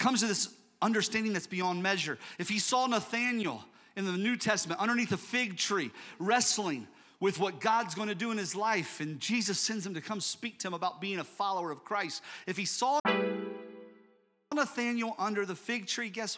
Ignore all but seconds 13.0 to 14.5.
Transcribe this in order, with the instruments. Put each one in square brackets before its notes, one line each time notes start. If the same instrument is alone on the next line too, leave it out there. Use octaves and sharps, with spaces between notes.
[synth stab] G3 A3 E4 G4 G#4 B4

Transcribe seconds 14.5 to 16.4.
Nathaniel under the fig tree, guess